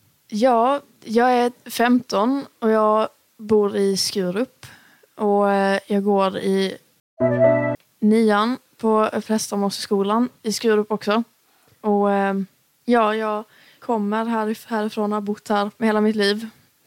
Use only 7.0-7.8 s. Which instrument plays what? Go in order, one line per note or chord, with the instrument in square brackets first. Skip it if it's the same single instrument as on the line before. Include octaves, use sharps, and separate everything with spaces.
[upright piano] B2 [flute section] E5
[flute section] D5
E5
[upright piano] D4